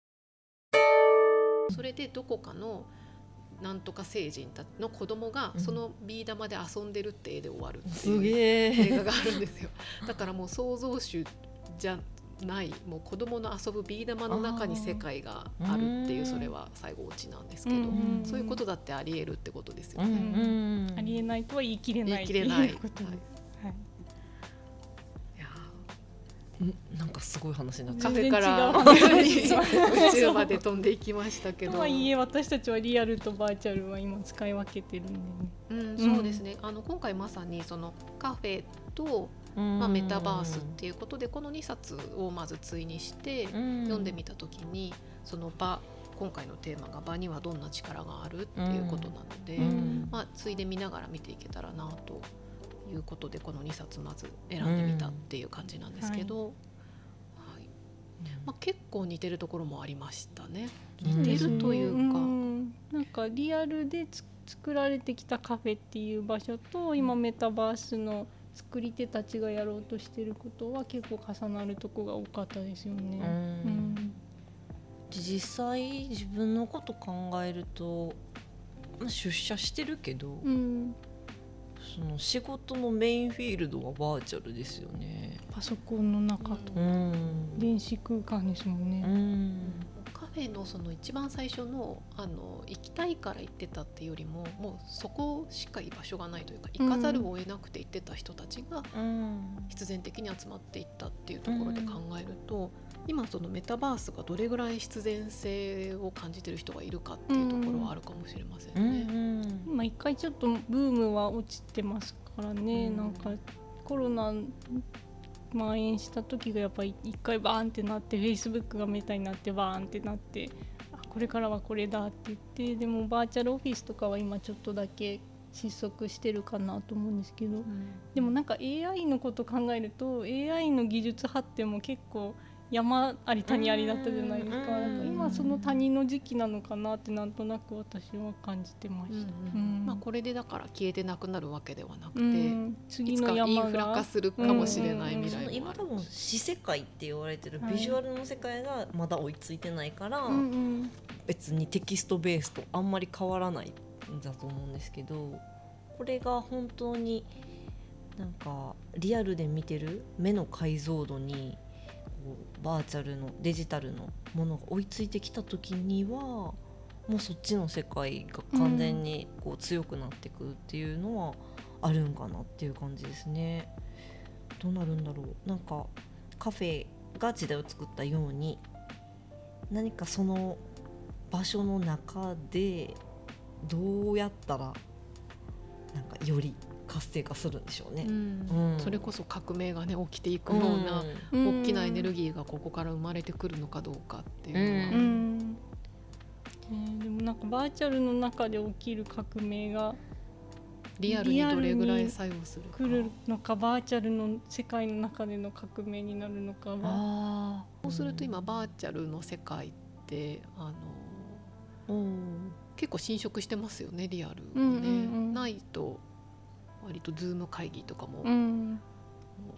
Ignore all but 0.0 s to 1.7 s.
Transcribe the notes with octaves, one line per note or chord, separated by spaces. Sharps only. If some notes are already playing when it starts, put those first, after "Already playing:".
D#4 A4 D5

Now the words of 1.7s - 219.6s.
それでどこかのなんとか星人たの子供がうん。そのビー玉で遊んでるって絵で終わるってすいう映画があるんですよ。だからもう創造主じゃないもう子供の遊ぶビー玉の中に世界があるっていううんそれは最後オチなんですけど、うんそういうことだってあり得るってことですようね。んうんありえないとは言い切れない言い切れないいうことです。はいなんかすごい話になっーちゃうカフェから宇宙まで飛んでいきましたけど。とはいえ私たちはリアルとバーチャルは今使い分けてるんでね。うん、そうですね。あの今回まさにそのカフェ と、まあ、メタバースっていうことでこの2冊をまず対にして読んでみた時に その場今回のテーマが場にはどんな力があるっていうことなので、うん。まあ、ついで見ながら見ていけたらなと いうことでこの2冊まず選んでみたっていう感じなんですけど、はい。まあ、結構似てるところもありましたね。うん。似てるというか、ん。なんかリアルでつ作られてきたカフェっていう場所と今メタバースの作り手たちがやろうとしてることは結構重なるとこが多かったですよね。うんうん実際自分のこと考えるとまあ出社してるけど、うんその仕事のメインフィールドはバーチャルですよね。パソコンの中とうん電子空間ですもんうね。んカフェのその一番最初のあの行きたいから行ってたっていうよりももうそこしか居場所がないというか行かざるを得なくて行ってた人たちがうん。必然的に集まっていったっていうところで考えると、今そのメタバースがどれぐらい必然性を感じてる人がいるかっていうところはあるかもしれませんうんね。まあ一回ちょっとブームは落ちてますからね、うん。なんかコロナ蔓延した時がやっぱり一回バーンってなってフェイスブックがメタになってバーンってなってあこれからはこれだって言ってでもバーチャルオフィスとかは今ちょっとだけ失速してるかなと思うんですけど でもなんか AI のこと考えると AI の技術発展も結構 山あり谷ありだったじゃないですか,、うんなんか今その谷の時期なのかなってなんとなく私は感じてました。うんまあ、これでだから消えてなくなるわけではなくて、うん、い次つかイの山ンフラ化がするかもしれない未来もある今多分死世界って言われてるはいビジュアルの世界がまだ追いついてないから、別にテキストベースとあんまり変わらないんだと思うんですけどこれが本当になんかリアルで見てる目の解像度にバーチャルのデジタルのものが追いついてきた時にはもうそっちの世界が完全にこう強くなってくっていうのはあるんかなっていう感じですね。どうなるんだろうなんかカフェが時代を作ったように何かその場所の中でどうやったらなんかより活性化するんでしょうね。うん。うん。それこそ革命がね起きていくような、うん。大きなエネルギーがここから生まれてくるのかどうかっていうのは、ううん。ねでもなんかバーチャルの中で起きる革命がリアルにどれぐらい作用するか。来るのかバーチャルの世界の中での革命になるのかは。あそうすると今バーチャルの世界ってあのうん。結構侵食してますよねリアルをね、うんうんうん。ないと割とズーム会議とかも、うん。